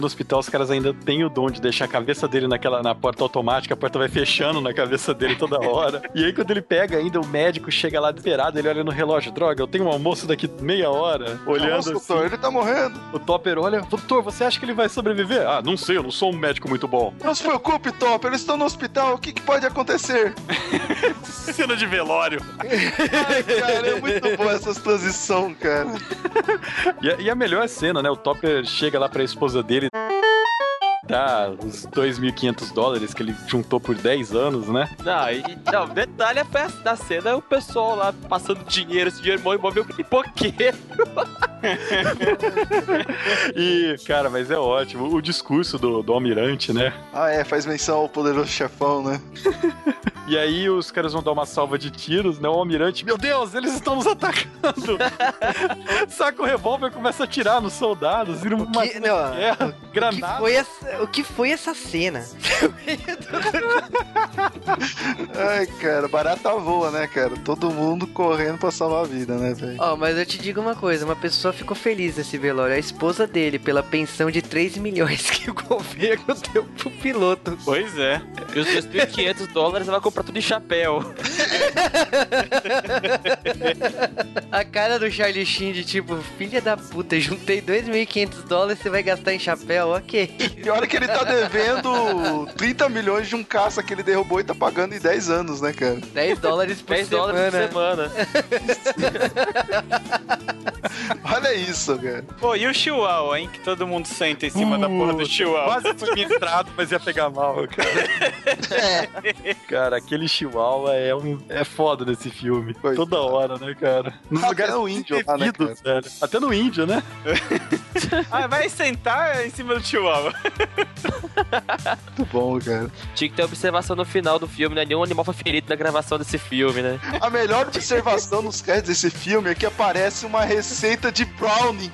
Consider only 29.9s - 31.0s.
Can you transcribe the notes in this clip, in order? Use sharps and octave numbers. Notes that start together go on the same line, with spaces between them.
A3
G4
A4
A#5
C#5
G5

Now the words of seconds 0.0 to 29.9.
no hospital, os caras ainda têm o dom de deixar a cabeça dele naquela na porta automática, a porta vai fechando na cabeça dele toda hora. E aí, quando ele pega ainda, o médico chega lá desesperado, ele olha no relógio, droga, eu tenho um almoço daqui meia hora, olhando Nossa, assim. doutor, ele tá morrendo. O Topper olha, doutor, você acha que ele vai sobreviver? Ah, não sei, eu não sou um médico muito bom. Não se preocupe, Top, eles estão no hospital, o que, que pode acontecer? Cena de velório. Ai, cara, é muito boa essa transição, cara. E a, e a melhor cena, né? O Topper chega lá pra esposa dele e